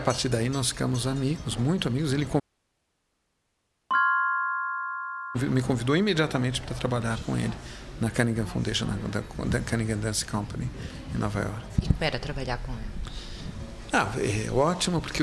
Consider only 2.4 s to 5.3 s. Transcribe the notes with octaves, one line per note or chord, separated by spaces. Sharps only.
C6 C#6 F6 G#6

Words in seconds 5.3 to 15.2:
me convidou imediatamente para trabalhar com ele na Cunningham Foundation, na, da, Cunningham Dance Company, em Nova York. E como era trabalhar com ele? Ah, é ótimo, porque